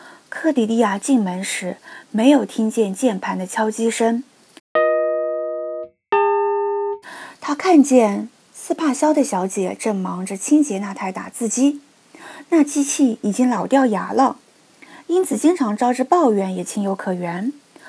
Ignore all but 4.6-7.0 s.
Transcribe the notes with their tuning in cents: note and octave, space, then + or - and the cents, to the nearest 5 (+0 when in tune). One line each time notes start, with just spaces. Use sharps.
F4 +0 B4 -40 D#5 +5
G#4 -40 A5 +30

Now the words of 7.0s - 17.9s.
他看见。斯帕肖的小姐正忙着清洁那台打字机，那机器已经老掉牙了，因此经常招致抱怨也情有可原。